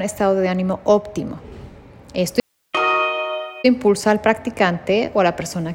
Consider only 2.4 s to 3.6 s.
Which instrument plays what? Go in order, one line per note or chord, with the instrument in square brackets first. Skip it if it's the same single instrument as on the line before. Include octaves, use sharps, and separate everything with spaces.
[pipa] F#4 A#4 [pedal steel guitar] D#5